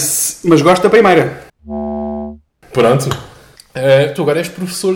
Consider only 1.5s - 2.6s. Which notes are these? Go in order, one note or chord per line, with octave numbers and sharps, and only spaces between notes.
D2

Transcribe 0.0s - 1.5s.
se. Mas gosto da primeira.